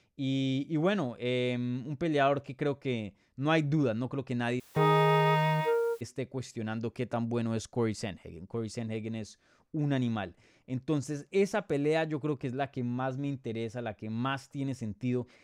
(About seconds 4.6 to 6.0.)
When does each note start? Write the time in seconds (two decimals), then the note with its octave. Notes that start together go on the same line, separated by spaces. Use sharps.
4.76 D#3 D#4 G#4
5.65 A#4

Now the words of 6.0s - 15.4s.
esté cuestionando qué tan bueno es Corey Sanhagen. Corey Sanhagen es un animal. Entonces, esa pelea yo creo que es la que más me interesa, la que más tiene sentido,